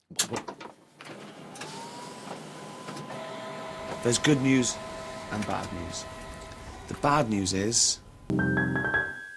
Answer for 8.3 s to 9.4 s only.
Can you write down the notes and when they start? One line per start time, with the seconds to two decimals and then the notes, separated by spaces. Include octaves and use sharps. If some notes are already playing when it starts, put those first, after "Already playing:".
Already playing: F2 C3 G3 C4 D#4
8.39 G6
8.57 G#6
8.76 G#6
8.85 G6
8.94 G#6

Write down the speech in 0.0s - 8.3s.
Bravo. There's good news and bad news. The bad news is